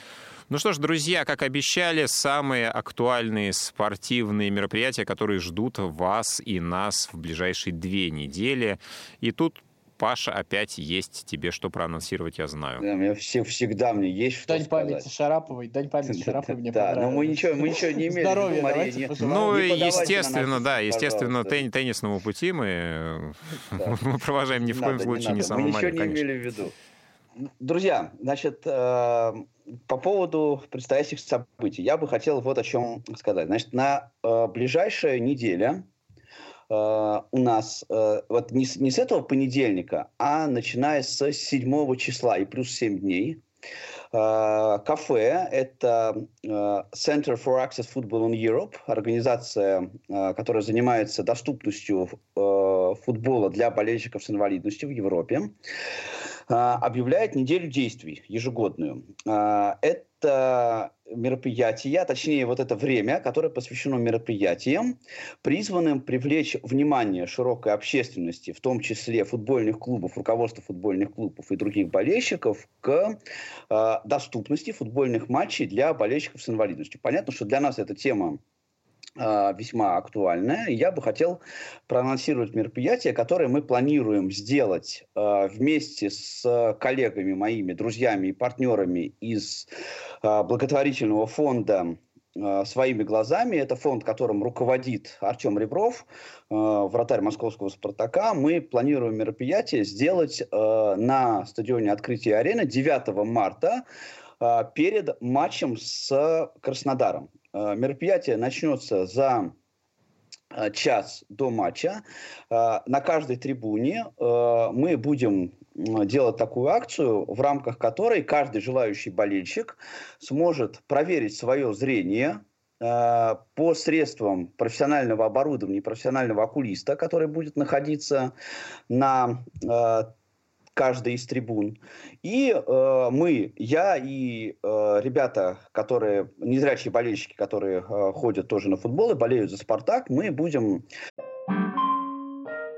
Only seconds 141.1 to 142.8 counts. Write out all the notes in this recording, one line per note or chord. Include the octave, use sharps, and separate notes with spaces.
C5
F#3 G3 A3 D4 G4
C#4 C6
A#4 D#5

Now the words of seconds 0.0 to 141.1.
Ну что ж, друзья, как обещали, самые актуальные спортивные мероприятия, которые ждут вас и нас в ближайшие две недели. И тут Паша, опять есть тебе что проанонсировать, я знаю. Да, мне все, всегда мне есть что Дань сказать. памяти Шараповой, дань памяти Шараповой мне Да, но мы ничего, мы ничего не имели. Здоровья, Мария, не, Ну, не естественно, да, естественно, тен, теннисному пути мы, да. мы провожаем ни в коем случае не, не саму Мы ничего не имели в виду. Друзья, значит, э, по поводу предстоящих событий, я бы хотел вот о чем сказать. Значит, на э, ближайшая неделя э, у нас, э, вот не, не с этого понедельника, а начиная с 7 числа и плюс 7 дней, э, кафе– это э, Center for Access Football in Europe, организация, э, которая занимается доступностью футбола для болельщиков с инвалидностью в Европе. А, объявляет неделю действий ежегодную. А, это мероприятия, точнее вот это время, которое посвящено мероприятиям, призванным привлечь внимание широкой общественности, в том числе футбольных клубов, руководства футбольных клубов и других болельщиков, к э, доступности футбольных матчей для болельщиков с инвалидностью. Понятно, что для нас эта тема а, весьма актуальная. Я бы хотел проанонсировать мероприятие, которое мы планируем сделать э, вместе с коллегами моими, друзьями и партнерами из э, благотворительного фонда своими глазами. Это фонд, которым руководит Артем Ребров, вратарь московского «Спартака». Мы планируем мероприятие сделать на стадионе открытия арены 9 марта перед матчем с Краснодаром. Э, мероприятие начнется за э, час до матча. Э, на каждой трибуне мы будем делать такую акцию, в рамках которой каждый желающий болельщик сможет проверить свое зрение по средствам профессионального оборудования профессионального окулиста, который будет находиться на каждой из трибун. И э, мы, я и э, ребята, которые, незрячие болельщики, которые э, ходят тоже на футбол и болеют за «Спартак», мы будем